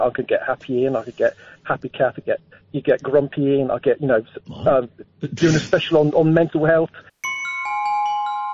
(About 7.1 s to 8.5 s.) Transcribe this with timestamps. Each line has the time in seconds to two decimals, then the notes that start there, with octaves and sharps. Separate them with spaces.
7.24 C6 C#7
7.45 F6
7.65 G#5
7.86 G#5
8.06 C6
8.26 F6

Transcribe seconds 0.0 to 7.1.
I could get happy Iain, I could get happy cat, I get you get grumpy Iain, I get you know um, doing a special on, on mental health